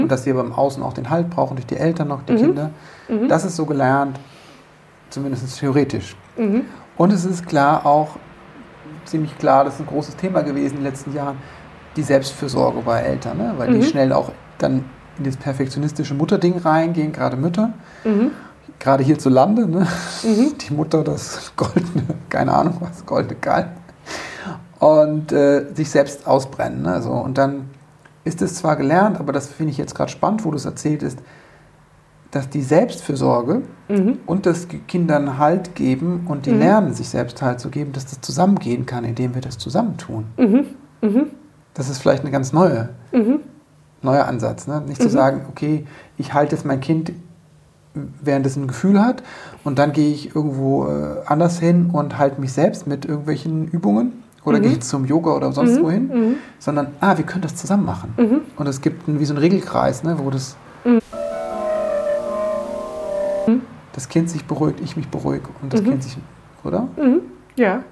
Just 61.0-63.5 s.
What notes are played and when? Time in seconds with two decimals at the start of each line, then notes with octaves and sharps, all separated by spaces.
61.12 A#2 E5
61.31 F3 F#5
61.50 G#3 E5
61.69 A#2 D#5
61.88 A#2 D5
62.07 F3
62.26 G#3
62.45 A#2
62.64 C3
62.82 D#3
63.02 G3
63.21 C3